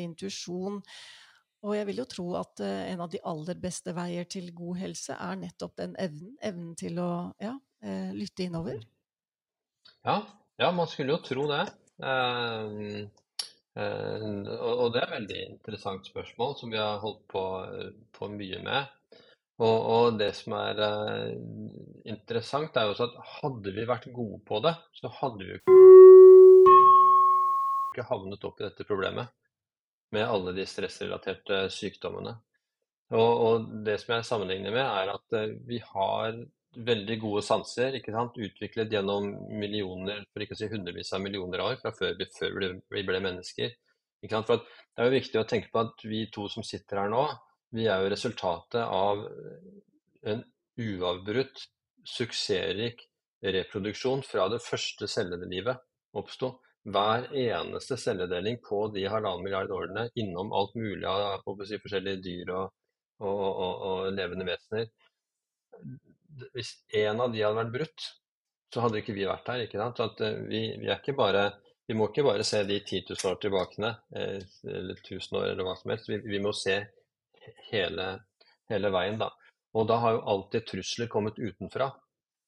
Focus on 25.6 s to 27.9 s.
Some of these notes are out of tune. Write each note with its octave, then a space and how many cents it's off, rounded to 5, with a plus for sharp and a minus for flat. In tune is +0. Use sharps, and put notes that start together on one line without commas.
F#4 +20
C#6 -30